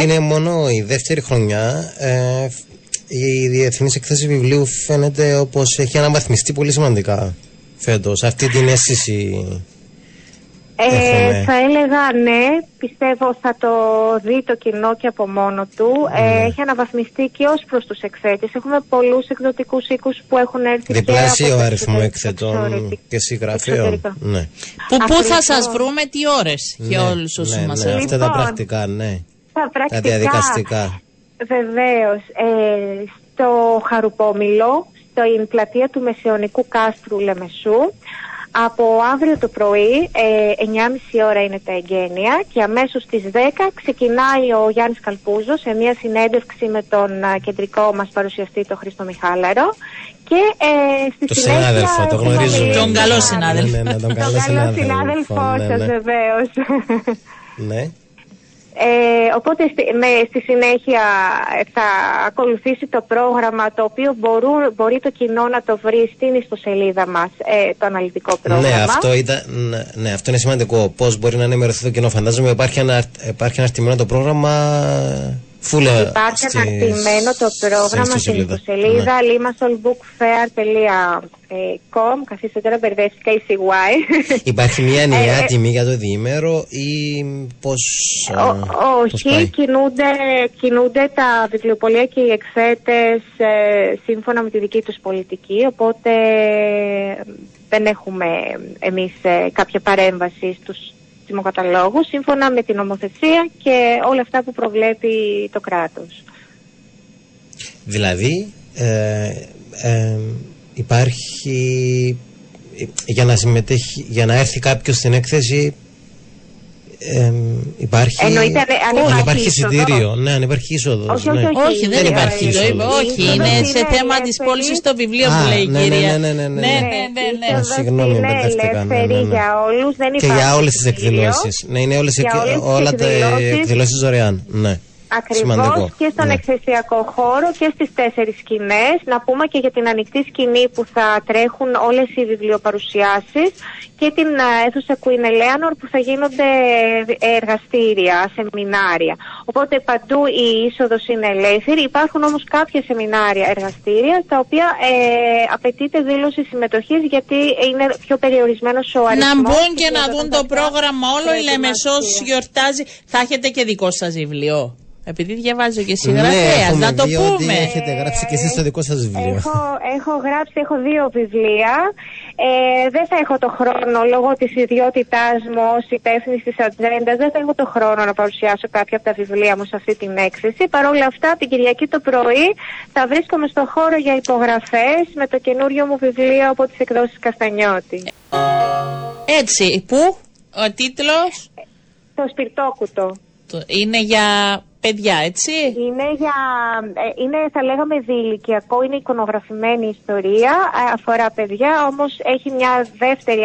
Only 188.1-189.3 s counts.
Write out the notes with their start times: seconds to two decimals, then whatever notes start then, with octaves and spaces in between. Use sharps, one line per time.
188.33 C#3 F#4 G#4 C#6
188.60 A#3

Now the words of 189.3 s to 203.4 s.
Έτσι, που ο τίτλος; Το σπιρτόκουτο. Το- είναι για παιδιά, έτσι; Είναι, για, ε, είναι θα λέγαμε διηλικιακό, είναι εικονογραφημένη ιστορία, ε, αφορά παιδιά, όμως έχει μια δεύτερη